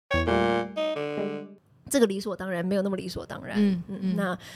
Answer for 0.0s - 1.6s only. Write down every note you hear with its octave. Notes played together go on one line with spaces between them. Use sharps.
E2 C#5 G5
A#2 G3 A3
D#4
D3
G3 G#3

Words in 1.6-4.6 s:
这个理所当然没有那么理所当然，嗯嗯，嗯，那